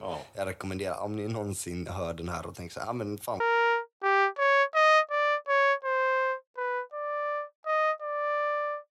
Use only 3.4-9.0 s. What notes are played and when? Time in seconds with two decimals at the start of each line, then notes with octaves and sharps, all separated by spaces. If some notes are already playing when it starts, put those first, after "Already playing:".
Already playing: A#4
4.03 G4
4.38 C#5
4.75 D#5
5.11 D5
5.48 C#5
5.85 C5
6.57 B4
6.94 D5
7.66 D#5
8.02 D5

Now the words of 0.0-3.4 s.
Ja. Jag rekommenderar, om ni någonsin hör den här och tänker så här, ah, men fan